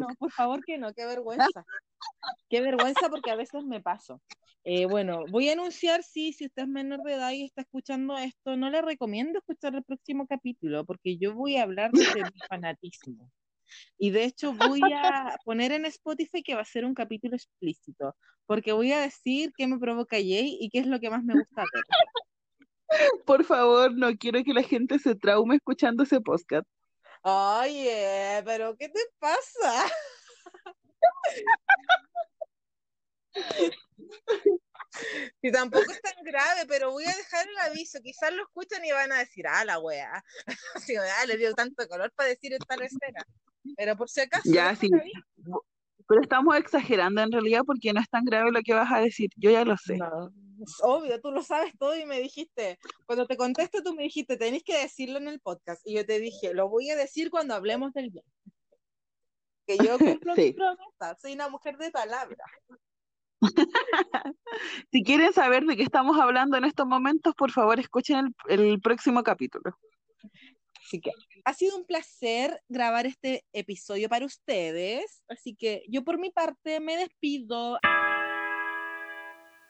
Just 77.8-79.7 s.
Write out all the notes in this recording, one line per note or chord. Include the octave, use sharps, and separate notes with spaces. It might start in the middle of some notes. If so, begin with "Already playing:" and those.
E4 G#4 D5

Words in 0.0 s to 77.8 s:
no, por favor que no, qué vergüenza. Qué vergüenza porque a veces me paso. Eh, bueno, voy a anunciar, sí, si usted es menor de edad y está escuchando esto, no le recomiendo escuchar el próximo capítulo porque yo voy a hablar desde mi fanatismo. Y de hecho voy a poner en Spotify que va a ser un capítulo explícito, porque voy a decir qué me provoca Jay y qué es lo que más me gusta ver. Por favor, no quiero que la gente se traume escuchando ese podcast. Oye, pero ¿qué te pasa? Y tampoco es tan grave, pero voy a dejar el aviso. Quizás lo escuchan y van a decir, ah, la wea. Sí, ah, le dio tanto color para decir esta escena. Pero por si acaso. Ya, sí. aviso. Pero estamos exagerando en realidad porque no es tan grave lo que vas a decir. Yo ya lo sé. No, es obvio, tú lo sabes todo y me dijiste, cuando te contesto tú me dijiste, tenés que decirlo en el podcast. Y yo te dije, lo voy a decir cuando hablemos del bien. Que yo cumplo Sí. mi promesa, soy una mujer de palabra. Si quieren saber de qué estamos hablando en estos momentos, por favor, escuchen el, el próximo capítulo. Así que ha sido un placer grabar este episodio para ustedes. Así que yo por mi parte me despido.